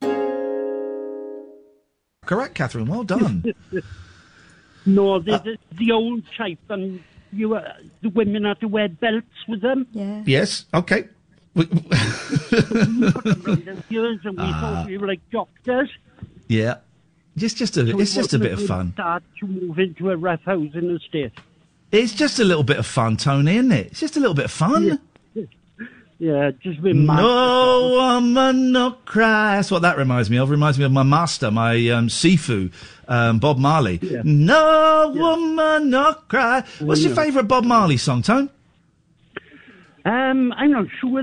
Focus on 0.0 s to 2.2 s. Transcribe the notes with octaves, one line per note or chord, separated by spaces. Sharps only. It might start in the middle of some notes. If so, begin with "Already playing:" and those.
C#4 D#4 G#4 C5 C#5 F5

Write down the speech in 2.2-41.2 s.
Correct, Katherine. Well done. No, the, the, the old type, and you were, the women had to wear belts with them. Yeah. yes. Okay. Put them around and we Ah. thought we were like doctors. yeah. Just, just a, So it's it just a bit of fun. Start to move into a rough housing estate. It's just a little bit of fun, Tony, isn't it? It's just a little bit of fun. Yeah, just been. No woman, no cry. That's what that reminds me of. Reminds me of my master, my um, Sifu, um, Bob Marley. No woman, no cry. What's your favourite Bob Marley song, Tony? Um, I'm not sure.